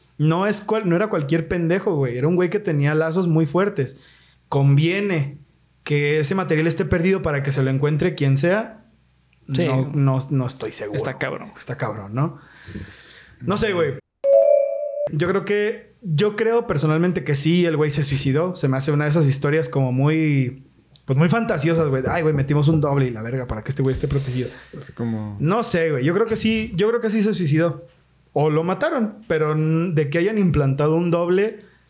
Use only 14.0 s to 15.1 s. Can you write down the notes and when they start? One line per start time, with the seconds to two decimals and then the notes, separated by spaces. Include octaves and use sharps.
14.24 C#5
14.33 E5
14.42 D5